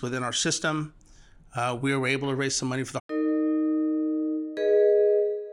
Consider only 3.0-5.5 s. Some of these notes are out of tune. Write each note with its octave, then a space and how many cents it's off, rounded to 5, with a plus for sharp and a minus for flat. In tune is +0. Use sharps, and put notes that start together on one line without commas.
D#4 +5 A#4 -35 D#5 -40
G#4 +0 B4 -20 D#5 +0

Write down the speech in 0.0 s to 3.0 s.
within our system. Uh, we were able to raise some money for the